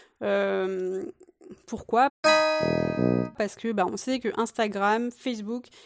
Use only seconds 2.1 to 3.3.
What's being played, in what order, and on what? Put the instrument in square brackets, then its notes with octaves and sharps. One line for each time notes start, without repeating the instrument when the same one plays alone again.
[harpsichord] D#4 G#5 B5
[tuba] E1
B1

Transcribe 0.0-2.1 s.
Euh, pourquoi?